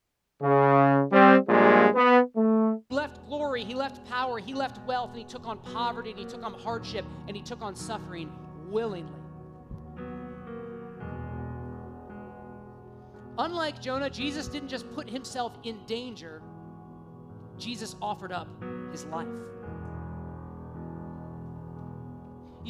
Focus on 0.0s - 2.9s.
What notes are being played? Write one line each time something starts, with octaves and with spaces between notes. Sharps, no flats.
C#3
G3 C4
A#1 A#2 G3 G#3
B3
A3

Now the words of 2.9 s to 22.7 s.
left glory, he left power, he left wealth, and he took on poverty, and he took on hardship, and he took on suffering willingly. Unlike Jonah, Jesus didn't just put himself in danger, Jesus offered up his life. You